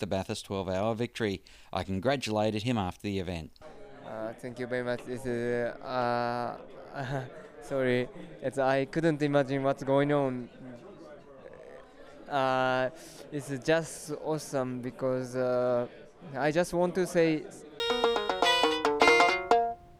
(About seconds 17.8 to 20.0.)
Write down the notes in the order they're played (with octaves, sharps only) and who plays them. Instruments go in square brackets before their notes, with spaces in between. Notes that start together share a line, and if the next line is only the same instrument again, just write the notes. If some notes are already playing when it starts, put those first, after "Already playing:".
Already playing: [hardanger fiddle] A#4
[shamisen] B3
A#3
G#3
F#3
[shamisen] F3 [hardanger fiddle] B4
[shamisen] D#3
D3
[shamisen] D3 [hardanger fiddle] F4
[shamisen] D#3
F3
F#3
A#3